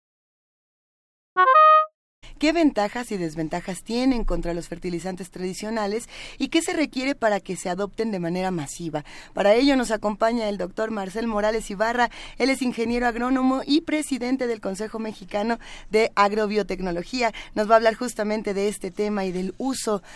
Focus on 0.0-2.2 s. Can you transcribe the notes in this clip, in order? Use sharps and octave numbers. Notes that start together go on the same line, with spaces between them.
F#4
C5
D#5